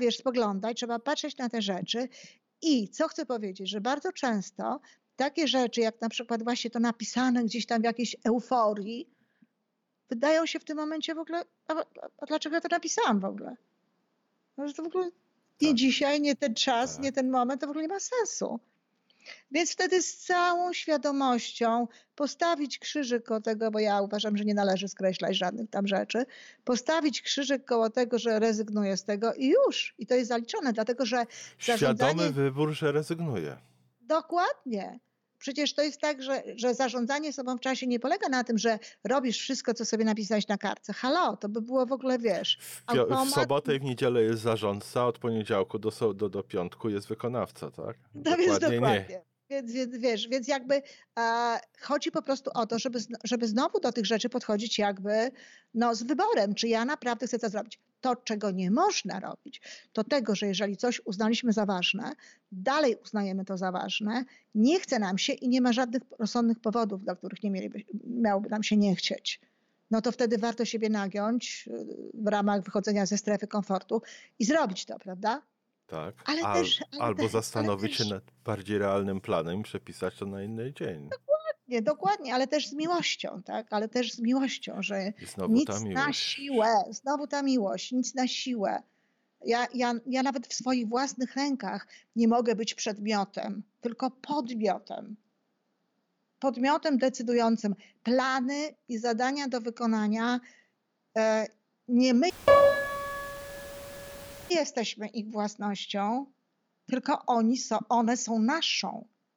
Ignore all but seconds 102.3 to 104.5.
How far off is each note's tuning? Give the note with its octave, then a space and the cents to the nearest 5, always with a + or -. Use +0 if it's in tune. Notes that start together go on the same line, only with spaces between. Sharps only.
C#5 +30